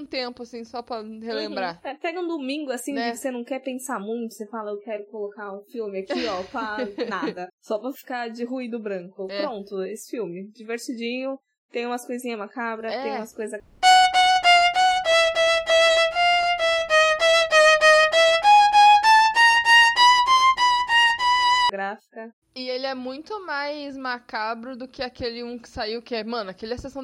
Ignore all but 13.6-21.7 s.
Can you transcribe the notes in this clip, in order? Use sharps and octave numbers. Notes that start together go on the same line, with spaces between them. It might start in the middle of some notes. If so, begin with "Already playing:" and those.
F#5
F#5
F5
F#5
E5
E5
E5
F5
E5
D#5
E5
D#5
D#5
E5
G#5
G#5
A5
A#5
A#5
B5
C6
B5
A#5
B5